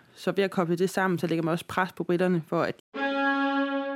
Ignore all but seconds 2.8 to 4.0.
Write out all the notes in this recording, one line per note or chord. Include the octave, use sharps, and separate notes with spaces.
C#4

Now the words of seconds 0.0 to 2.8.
Så ved at koble det sammen, så lægger man også pres på britterne for, at